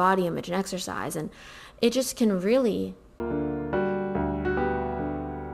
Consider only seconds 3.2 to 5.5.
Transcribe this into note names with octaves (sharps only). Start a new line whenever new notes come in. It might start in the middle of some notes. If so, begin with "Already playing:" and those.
Already playing: D2 A#3 F4
D3
G3 F#4
D2
F#4
B3 G4
D3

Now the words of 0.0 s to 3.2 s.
body image and exercise. And it just can really